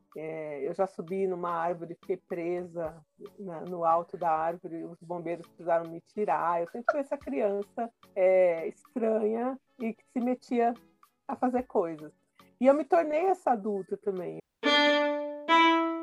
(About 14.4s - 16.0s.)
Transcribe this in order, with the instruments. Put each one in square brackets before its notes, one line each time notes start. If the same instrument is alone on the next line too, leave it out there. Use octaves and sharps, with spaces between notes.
[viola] D4
E4